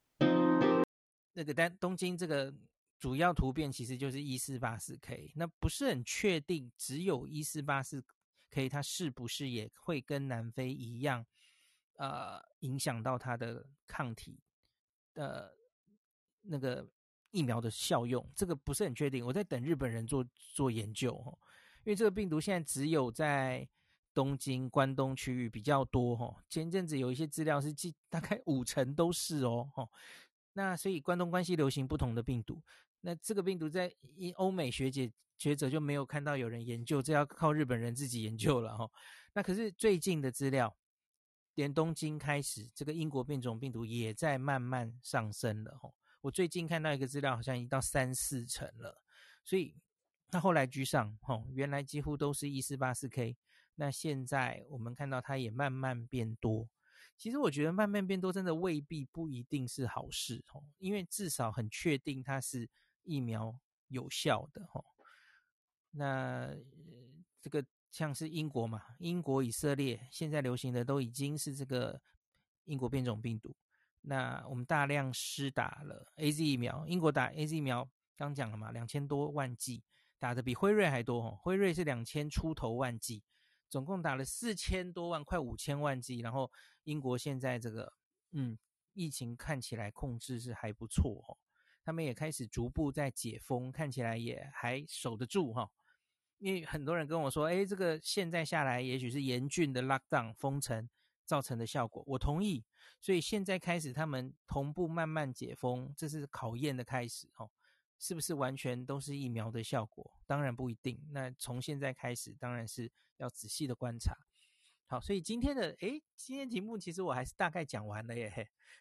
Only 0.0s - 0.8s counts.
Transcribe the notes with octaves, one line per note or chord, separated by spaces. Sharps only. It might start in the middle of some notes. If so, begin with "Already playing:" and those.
F3 C4 D#4
F3 C4 G4 A#4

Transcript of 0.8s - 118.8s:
那个单东京这个 主要突变其实就是一四八四 K，那不是很确定，只有一四八四 K 它是不是也会跟南非一样，呃，影响到它的抗体的那个。疫苗的效用，这个不是很确定。我在等日本人做做研究哦，因为这个病毒现在只有在东京、关东区域比较多哈。前阵子有一些资料是记大概五成都是哦，哈。那所以关东关西流行不同的病毒，那这个病毒在英欧美学姐学者就没有看到有人研究，这要靠日本人自己研究了哈。那可是最近的资料，连东京开始，这个英国变种病毒也在慢慢上升了哈。我最近看到一个资料，好像已经到三四成了，所以它后来居上哦。原来几乎都是 E484K，那现在我们看到它也慢慢变多。其实我觉得慢慢变多，真的未必不一定是好事哦，因为至少很确定它是疫苗有效的哦。那这个像是英国嘛，英国、以色列现在流行的都已经是这个英国变种病毒。那我们大量施打了 AZ 疫苗，英国打 AZ 疫苗刚讲了嘛，两千多万剂，打得比辉瑞还多哦，辉瑞是两千出头万剂。总共打了四千多万，快五千万剂。然后英国现在这个，嗯，疫情看起来控制是还不错哦。他们也开始逐步在解封，看起来也还守得住哈、因为很多人跟我说，哎，这个现在下来，也许是严峻的 lockdown 封城 造成的效果。我同意。所以现在开始，他们同步慢慢解封，这是考验的开始哦。是不是完全都是疫苗的效果？当然不一定。那从现在开始，当然是要仔细的观察。好，所以今天的诶，今天题目其实我还是大概讲完了耶，呵